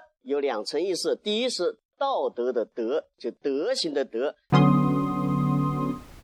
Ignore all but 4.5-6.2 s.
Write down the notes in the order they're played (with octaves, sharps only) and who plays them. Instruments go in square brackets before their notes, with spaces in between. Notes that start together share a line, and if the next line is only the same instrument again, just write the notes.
[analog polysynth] D3 F#3 B3 C#4 C6 D#6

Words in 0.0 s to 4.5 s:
有两层意思，第一是道德的德，就德行的德；